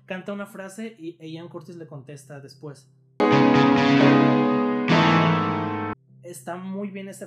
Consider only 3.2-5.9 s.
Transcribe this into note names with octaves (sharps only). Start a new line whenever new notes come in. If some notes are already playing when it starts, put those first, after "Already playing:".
Already playing: G#3 B3 D#4 G#4 C#5
C#3
C#3
C#3
G#3 B3 D#4 G#4 C#5
G#2 D#3 E3 A3 D#4 A4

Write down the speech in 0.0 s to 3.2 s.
canta una frase y Ian Curtis le contesta después.